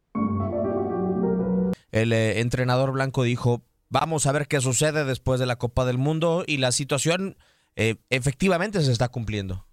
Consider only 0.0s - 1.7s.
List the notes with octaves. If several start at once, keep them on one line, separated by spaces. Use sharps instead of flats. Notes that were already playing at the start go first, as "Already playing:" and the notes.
G2 C#6
A#2 E5
D5
C#4 G4
F#4
F#3 G4
G4
B1
A#4
F#3 B4